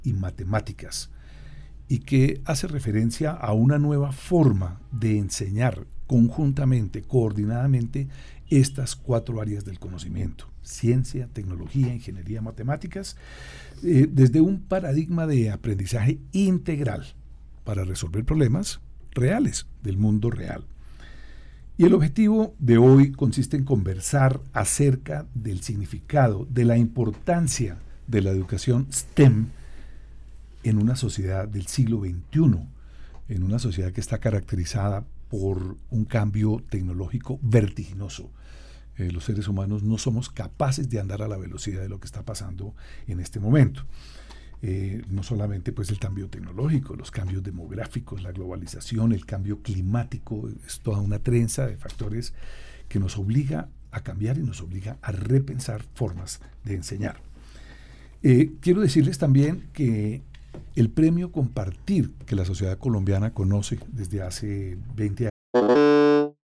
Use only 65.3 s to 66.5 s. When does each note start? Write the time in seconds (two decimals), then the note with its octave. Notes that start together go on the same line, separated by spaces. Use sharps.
65.54 B2
65.61 G#2
65.68 B2
65.75 D3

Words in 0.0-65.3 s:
y matemáticas, y que hace referencia a una nueva forma de enseñar conjuntamente, coordinadamente, estas cuatro áreas del conocimiento, ciencia, tecnología, ingeniería, matemáticas, eh, desde un paradigma de aprendizaje integral para resolver problemas reales del mundo real. Y el objetivo de hoy consiste en conversar acerca del significado, de la importancia de la educación STEM en una sociedad del siglo XXI, en una sociedad que está caracterizada por un cambio tecnológico vertiginoso. Eh, los seres humanos no somos capaces de andar a la velocidad de lo que está pasando en este momento. Eh, no solamente pues el cambio tecnológico, los cambios demográficos, la globalización, el cambio climático, es toda una trenza de factores que nos obliga a cambiar y nos obliga a repensar formas de enseñar. Eh, quiero decirles también que el premio Compartir, que la sociedad colombiana conoce desde hace 20